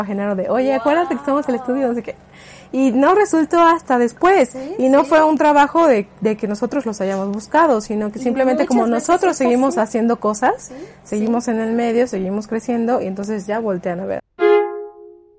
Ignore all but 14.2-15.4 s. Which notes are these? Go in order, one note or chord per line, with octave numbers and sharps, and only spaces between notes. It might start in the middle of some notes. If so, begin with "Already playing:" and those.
F4 G#4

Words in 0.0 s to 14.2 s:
a Genaro de, oye, acuérdate que estamos en el estudio, no sé qué. Y no resultó hasta después. Sí, y no sí. fue un trabajo de, de que nosotros los hayamos buscado, sino que simplemente como nosotros seguimos así. haciendo cosas, Sí, seguimos en el medio, seguimos creciendo y entonces ya voltean a ver